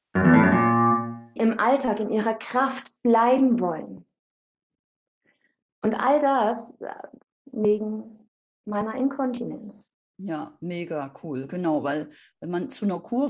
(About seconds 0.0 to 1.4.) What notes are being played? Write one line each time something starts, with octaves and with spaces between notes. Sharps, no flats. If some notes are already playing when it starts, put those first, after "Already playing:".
F#2
E2
A2
F#2
A#2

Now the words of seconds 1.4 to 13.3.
im Alltag in ihrer Kraft bleiben wollen. Und all das wegen meiner Inkontinenz. Ja, mega cool, genau, weil wenn man zu einer Kur